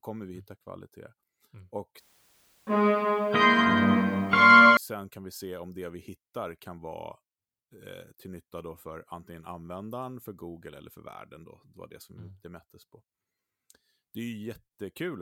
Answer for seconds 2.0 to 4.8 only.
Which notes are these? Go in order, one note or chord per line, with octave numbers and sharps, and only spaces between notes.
G#3
A#3 E4 D#5 C6 G6
G2
A#3 D5 F5 C6 C#6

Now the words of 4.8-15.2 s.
sen kan vi se om det vi hittar kan vara eh, till nytta då för antingen användaren, för Google eller för världen. Då. Det var det som mm. det mättes på. Det är ju jättekul